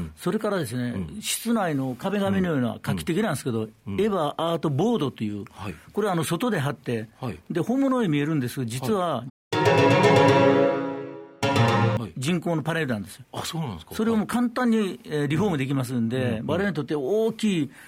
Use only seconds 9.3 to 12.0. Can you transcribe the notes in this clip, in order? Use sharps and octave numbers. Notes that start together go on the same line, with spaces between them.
D#3 F#3
C#3 E3
C#3 E3
D#3 F#3
C#3 E3
C#3 E3
C#3 E3
C#3
A#2
A#2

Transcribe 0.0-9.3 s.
それからですね、室内の壁紙のような画期的なんですけど、エバーアートボードという、これはあの外で貼って、で、本物に見えるんですけど、実は